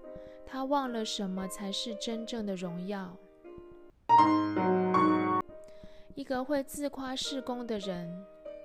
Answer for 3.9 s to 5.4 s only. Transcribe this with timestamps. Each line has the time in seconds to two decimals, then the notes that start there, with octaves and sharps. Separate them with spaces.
4.09 A#5
4.18 G#2 C6
4.56 F#3
4.94 G#2 C#6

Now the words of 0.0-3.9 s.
他忘了什么才是真正的荣耀。